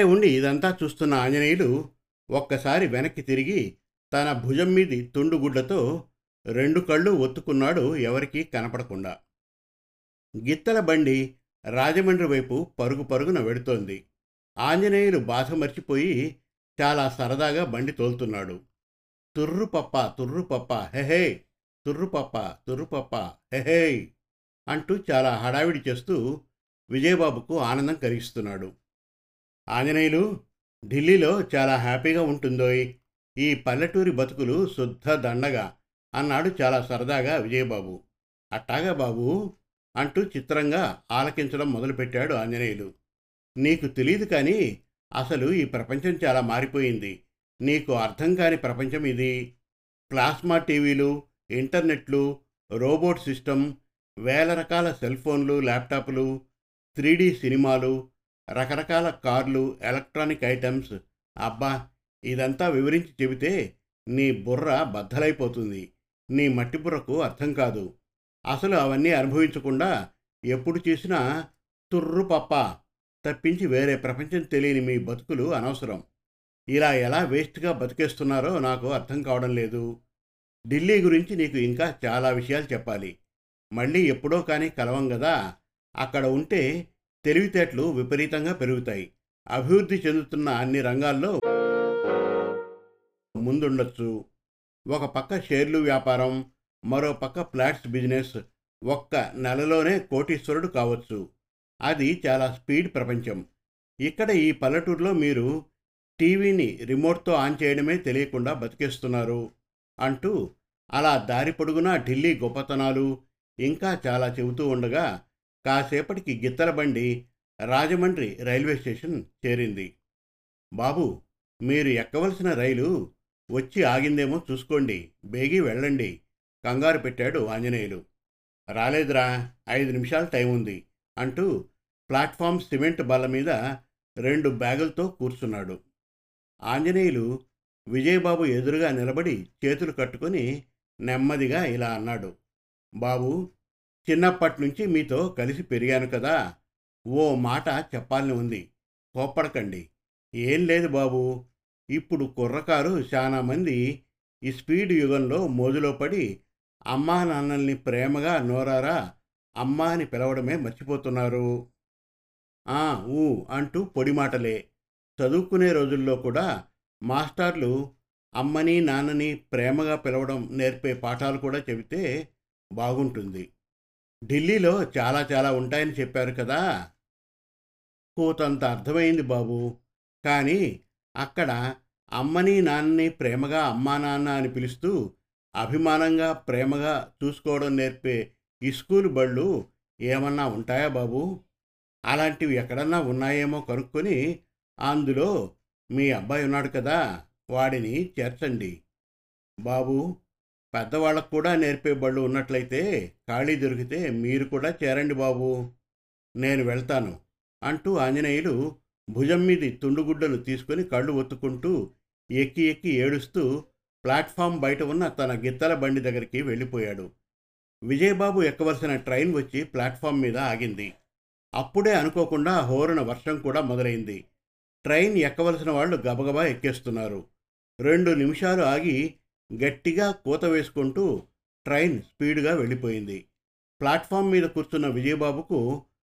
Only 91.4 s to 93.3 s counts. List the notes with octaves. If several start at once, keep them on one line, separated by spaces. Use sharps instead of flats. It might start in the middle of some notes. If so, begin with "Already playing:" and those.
D3 F3 A#3 A#4
G#2 F#3 B3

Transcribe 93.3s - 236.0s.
ముందుండొచ్చు. ఒక పక్క షేర్లు వ్యాపారం మరో పక్క ఫ్లాట్స్ బిజినెస్ ఒక్క నెలలోనే కోటీశ్వరుడు కావచ్చు. అది చాలా స్పీడ్ ప్రపంచం. ఇక్కడ ఈ పల్లెటూరులో మీరు టీవీని రిమోట్తో ఆన్ చేయడమే తెలియకుండా బతికేస్తున్నారు అంటూ అలా దారి పొడుగునా ఢిల్లీ గొప్పతనాలు ఇంకా చాలా చెబుతూ ఉండగా కాసేపటికి గిత్తల బండి రాజమండ్రి రైల్వే స్టేషన్ చేరింది. బాబు మీరు ఎక్కవలసిన రైలు వచ్చి ఆగిందేమో చూసుకోండి. బేగి వెళ్ళండి. కంగారు పెట్టాడు ఆంజనేయులు. రాలేదురా ఐదు నిమిషాలు టైం ఉంది అంటూ ప్లాట్ఫామ్ సిమెంట్ బల్ల మీద రెండు బ్యాగులతో కూర్చున్నాడు. ఆంజనేయులు విజయబాబు ఎదురుగా నిలబడి చేతులు కట్టుకొని నెమ్మదిగా ఇలా అన్నాడు. బాబు చిన్నప్పటి నుంచి మీతో కలిసి పెరిగాను కదా. ఓ మాట చెప్పాలని ఉంది. కోప్పడకండి. ఏం లేదు బాబు. ఇప్పుడు కుర్రకారు చాలామంది ఈ స్పీడ్ యుగంలో మోజులో పడి అమ్మా నాన్నల్ని ప్రేమగా నోరారా అమ్మా అని పిలవడమే మర్చిపోతున్నారు. ఆ ఊ అంటూ పొడి మాటలే. చదువుకునే రోజుల్లో కూడా మాస్టర్లు అమ్మని నాన్నని ప్రేమగా పిలవడం నేర్పే పాఠాలు కూడా చెబితే బాగుంటుంది. ఢిల్లీలో చాలా చాలా ఉంటాయని చెప్పారు కదా. కోతంత అర్థమైంది బాబు. కానీ అక్కడ అమ్మని నాన్నని ప్రేమగా అమ్మా నాన్న అని పిలుస్తూ అభిమానంగా ప్రేమగా చూసుకోవడం నేర్పే ఈ స్కూల్ బళ్ళు ఏమన్నా ఉంటాయా బాబు? అలాంటివి ఎక్కడన్నా ఉన్నాయేమో కనుక్కొని అందులో మీ అబ్బాయి ఉన్నాడు కదా వాడిని చేర్చండి. బాబు పెద్దవాళ్ళకు కూడా నేర్పే బళ్ళు ఉన్నట్లయితే ఖాళీ దొరికితే మీరు కూడా చేరండి బాబు. నేను వెళ్తాను అంటూ ఆంజనేయులు భుజం మీది తుండుగుడ్డలు తీసుకుని కళ్ళు ఒత్తుకుంటూ ఎక్కి ఎక్కి ఏడుస్తూ ప్లాట్ఫామ్ బయట ఉన్న తన గిత్తల బండి దగ్గరికి వెళ్ళిపోయాడు. విజయబాబు ఎక్కవలసిన ట్రైన్ వచ్చి ప్లాట్ఫామ్ మీద ఆగింది. అప్పుడే అనుకోకుండా హోరన వర్షం కూడా మొదలైంది. ట్రైన్ ఎక్కవలసిన వాళ్ళు గబగబా ఎక్కేస్తున్నారు. రెండు నిమిషాలు ఆగి గట్టిగా కూత వేసుకుంటూ ట్రైన్ స్పీడ్గా వెళ్ళిపోయింది. ప్లాట్ఫామ్ మీద కూర్చున్న విజయబాబుకు